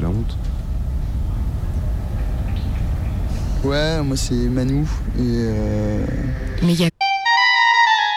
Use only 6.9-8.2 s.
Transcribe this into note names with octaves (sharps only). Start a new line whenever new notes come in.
G5
A#5
B5
A#5
A#5
A5
G#5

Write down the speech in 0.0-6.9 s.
la honte. Ouais, moi c'est Manu et euh, Méga